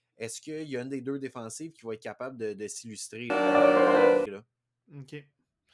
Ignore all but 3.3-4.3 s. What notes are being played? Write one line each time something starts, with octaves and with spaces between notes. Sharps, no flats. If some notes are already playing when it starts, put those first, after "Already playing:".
Already playing: D#3 F#3 A#3 D4
C#5
D5
C#5
C5
C5
B4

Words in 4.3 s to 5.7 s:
là? OK.